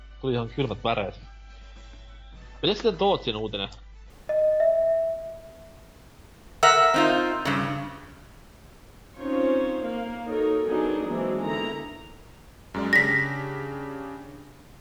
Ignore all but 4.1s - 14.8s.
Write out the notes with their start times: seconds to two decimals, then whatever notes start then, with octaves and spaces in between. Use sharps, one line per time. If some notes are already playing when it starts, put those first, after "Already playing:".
4.29 D#5
4.60 E5
6.63 A#4 E5 F#5 E6
6.94 C4 D#4 F4
7.45 G2 C#3
9.17 C4 C#4 D#4 F4 C5 C#5
9.80 A#3 F5
10.26 D#4 F#4 A4 A#4 C#5
10.66 F#3 B3 D4 D#4 G#4 A#4
11.06 E3 F#3 G#3 A#3 C4 D4
11.41 D3 D#3 B3 E4 A#5
12.74 F#2 G#3 D5
12.93 C#3 D4 G4 A#6 B6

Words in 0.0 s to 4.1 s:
tuli ihan kylmät väreet. Miten sitten Tootsin uutinen?